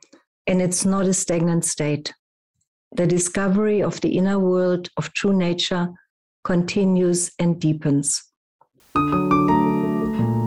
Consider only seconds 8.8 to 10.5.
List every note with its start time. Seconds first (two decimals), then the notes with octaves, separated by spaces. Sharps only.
8.95 D3 D#6
9.12 F#3 D#6
9.31 D3 D6
9.48 A3 A#5
9.66 D3
9.83 A3
10.02 A3
10.19 A#2